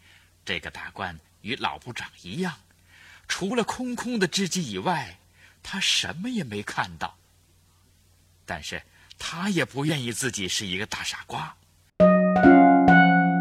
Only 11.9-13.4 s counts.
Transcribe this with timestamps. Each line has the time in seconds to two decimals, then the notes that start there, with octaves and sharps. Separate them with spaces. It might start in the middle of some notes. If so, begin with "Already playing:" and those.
12.00 F#3 D#5
12.36 F#5
12.43 C#4 F4 F5
12.88 F3 F#5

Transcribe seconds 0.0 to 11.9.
这个大官与老部长一样，除了空空的织机以外，他什么也没看到。但是他也不愿意自己是一个大傻瓜，